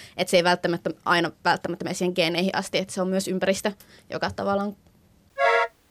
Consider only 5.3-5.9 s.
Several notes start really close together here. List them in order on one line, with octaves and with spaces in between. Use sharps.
C#5 F5 E5 A#4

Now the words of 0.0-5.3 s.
Että se ei välttämättä aina välttämättä mene siihen geeneihin asti, että se on myös ympäristö, joka tavallaan